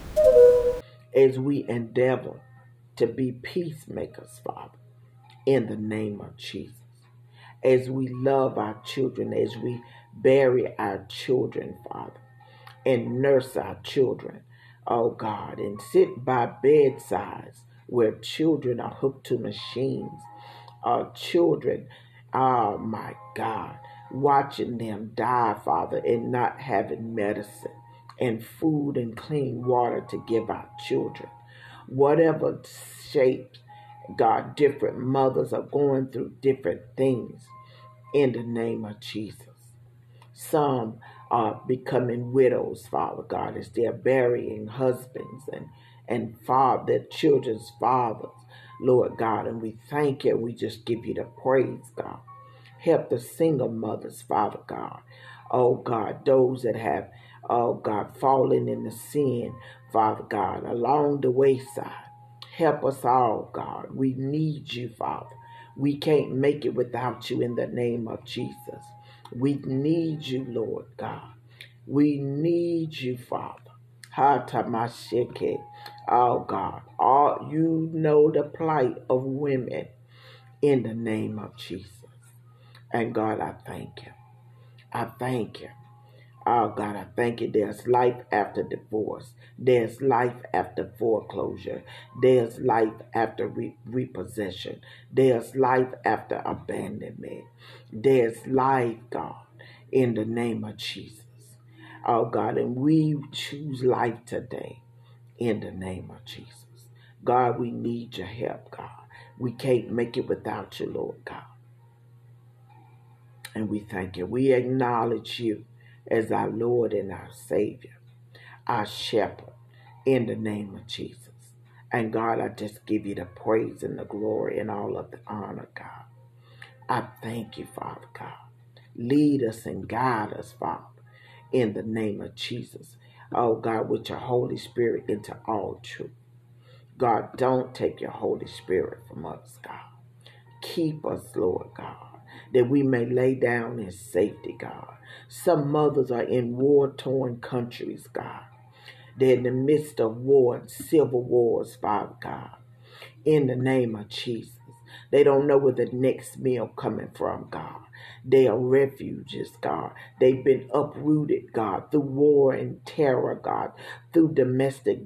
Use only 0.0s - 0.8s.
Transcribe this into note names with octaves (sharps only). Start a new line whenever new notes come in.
D#5
C5
B4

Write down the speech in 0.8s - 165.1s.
as we endeavor to be peacemakers, Father, in the name of Jesus. As we love our children, as we bury our children, Father, and nurse our children, oh God, and sit by bedsides where children are hooked to machines, our children, oh my God, watching them die, Father, and not having medicine and food and clean water to give our children. Whatever shape, God, different mothers are going through different things in the name of Jesus. Some are becoming widows, Father God, as they're burying husbands and, and father, their children's fathers, Lord God. And we thank you. We just give you the praise, God. Help the single mothers, Father God. Oh God, those that have, oh God, fallen in the sin, Father God, along the wayside. Help us all, God. We need you, Father. We can't make it without you in the name of Jesus. We need you, Lord God. We need you, Father. Hatamashike. Oh God. All you know the plight of women in the name of Jesus. And God, I thank you. I thank you. Oh God, I thank you. There's life after divorce. There's life after foreclosure. There's life after re- repossession. There's life after abandonment. There's life, God, in the name of Jesus. Oh God, and we choose life today in the name of Jesus. God, we need your help, God. We can't make it without you, Lord God. And we thank you. We acknowledge you as our Lord and our Savior, our shepherd, in the name of Jesus. And God, I just give you the praise and the glory and all of the honor, God. I thank you, Father God. Lead us and guide us, Father. In the name of Jesus. Oh God, with your Holy Spirit into all truth. God, don't take your Holy Spirit from us, God. Keep us, Lord God, that we may lay down in safety, God. Some mothers are in war torn countries, God. They're in the midst of war and civil wars, Father God. In the name of Jesus. They don't know where the next meal coming from, God. They are refugees, God. They've been uprooted, God, through war and terror, God, through domestic